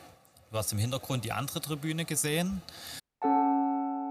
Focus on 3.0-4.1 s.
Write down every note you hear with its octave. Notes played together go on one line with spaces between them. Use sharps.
C#4 A4 F#5 A5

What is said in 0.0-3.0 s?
Du hast im Hintergrund die andere Tribüne gesehen